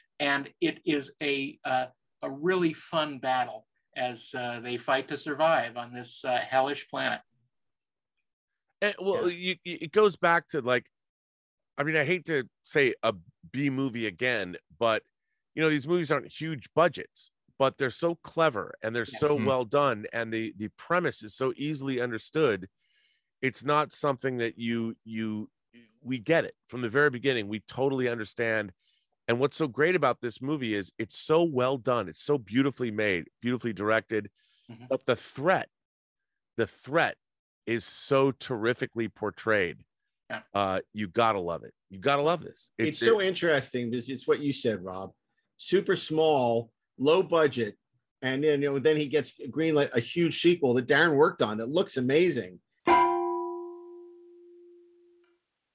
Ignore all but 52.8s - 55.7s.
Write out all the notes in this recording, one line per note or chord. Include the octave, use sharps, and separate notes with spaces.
F4 F5 G5 B5